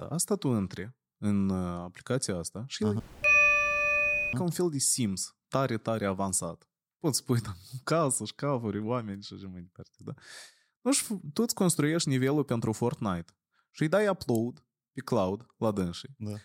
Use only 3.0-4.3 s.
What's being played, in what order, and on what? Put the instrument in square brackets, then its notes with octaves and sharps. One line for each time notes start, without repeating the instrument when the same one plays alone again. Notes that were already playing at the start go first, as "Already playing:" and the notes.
[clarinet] D5 [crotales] D#7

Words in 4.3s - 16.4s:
ca un fel de Sims, tare, tare avansat. Poți pui tam casă, șcafuri, oameni și așa mai departe, da? Nu și tu îți construiești nivelul pentru Fortnite și îi dai upload pe cloud la dânsii Da.